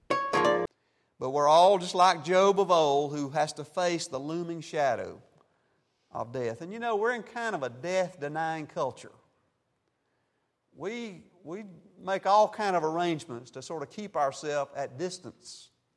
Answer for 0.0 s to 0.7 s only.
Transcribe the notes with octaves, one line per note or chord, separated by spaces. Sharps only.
C#5
G#2 F3 A#3 C#5
D5